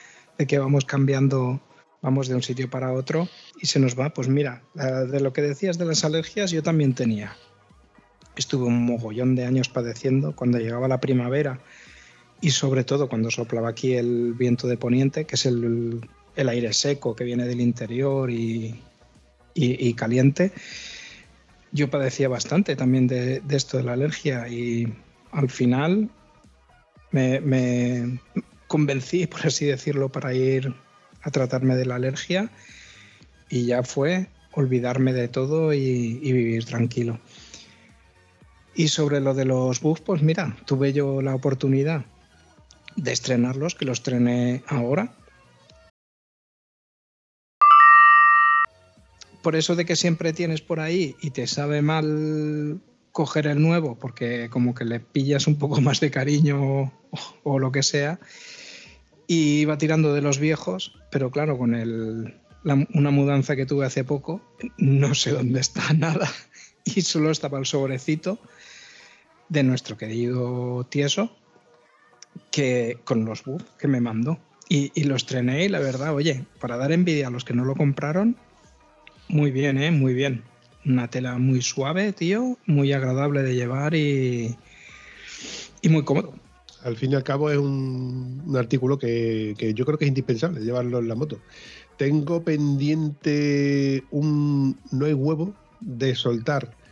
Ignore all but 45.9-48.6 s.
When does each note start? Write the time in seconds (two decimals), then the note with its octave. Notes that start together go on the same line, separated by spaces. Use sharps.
47.61 D6
47.71 E6
47.80 A#6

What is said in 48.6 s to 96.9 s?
Por eso de que siempre tienes por ahí y te sabe mal coger el nuevo, porque como que le pillas un poco más de cariño o, o lo que sea, y iba tirando de los viejos, pero claro, con el, la- una mudanza que tuve hace poco, no sé dónde está nada, y solo estaba el sobrecito de nuestro querido Tieso, que con los bugs que me mandó. Y, y lo estrené y la verdad, oye, para dar envidia a los que no lo compraron, muy bien, ¿eh? Muy bien. Una tela muy suave, tío, muy agradable de llevar y, y muy cómodo. Al fin y al cabo es un, un artículo que, que yo creo que es indispensable llevarlo en la moto. Tengo pendiente un no hay huevo de soltar